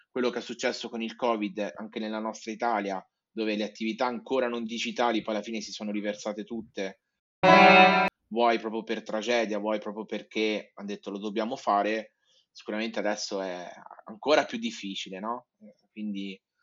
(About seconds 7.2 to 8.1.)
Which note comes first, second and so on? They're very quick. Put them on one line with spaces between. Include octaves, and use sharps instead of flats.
F#3 E4 G3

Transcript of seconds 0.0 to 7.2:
quello che è successo con il Covid anche nella nostra Italia, dove le attività ancora non digitali poi alla fine si sono riversate tutte,